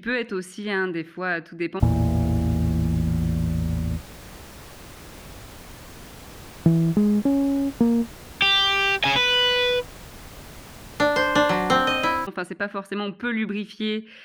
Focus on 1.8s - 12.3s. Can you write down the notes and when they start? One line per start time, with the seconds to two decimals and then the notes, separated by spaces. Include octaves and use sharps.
1.82 A1 E2 A#2 E3
6.66 E3
6.97 G#3
7.25 C#4
7.80 A#3
8.42 G4
9.04 C#3 G#5
9.16 B4
11.00 D4
11.16 C5
11.35 D4
11.49 F#3
11.70 C4
11.87 D#5
12.03 E4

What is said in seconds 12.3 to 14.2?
Enfin, c'est pas forcément, on peut lubrifier,